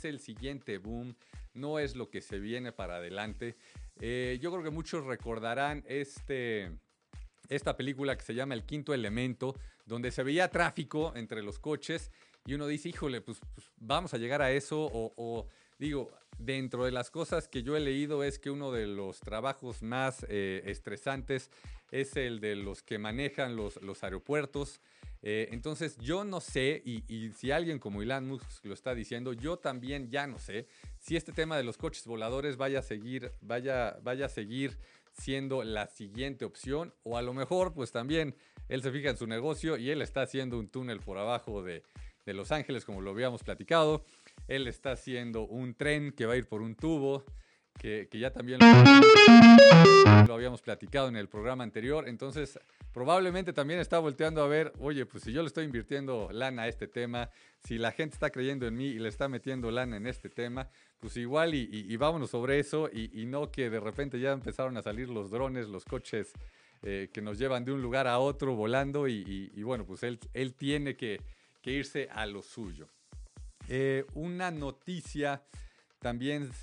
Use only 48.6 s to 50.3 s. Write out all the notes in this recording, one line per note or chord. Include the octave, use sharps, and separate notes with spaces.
A#3
B2
C#4
A4
G#4
A#3
A#3
C#5
E3
G4
G#2